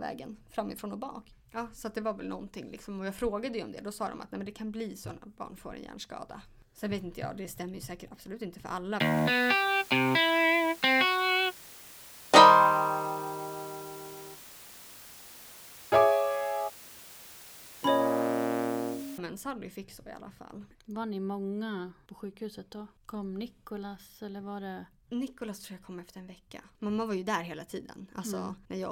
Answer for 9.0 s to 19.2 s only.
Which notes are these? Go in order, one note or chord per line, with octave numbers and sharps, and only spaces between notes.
D#2
B3
G4
C3
E4
C4
F#4
D#3 G3 D#4 C5 B5
G#4 C#5 E5 G#5 D6
A#2 C#4 C#5 D#5 B5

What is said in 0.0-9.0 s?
vägen framifrån och bak. Ja, så att det var väl någonting liksom. Och jag frågade ju om det. Då sa de att nej, men det kan bli så när barn får en hjärnskada. Sen vet inte jag, det stämmer ju säkert absolut inte för alla